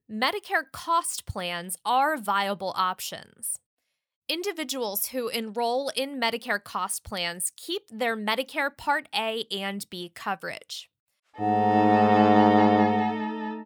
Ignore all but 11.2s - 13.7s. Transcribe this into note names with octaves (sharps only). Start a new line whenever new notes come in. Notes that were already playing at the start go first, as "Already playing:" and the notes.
G#2 A3 D#4 A4 F#5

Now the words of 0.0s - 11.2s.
Medicare cost plans are viable options. Individuals who enroll in Medicare cost plans keep their Medicare Part A and B coverage.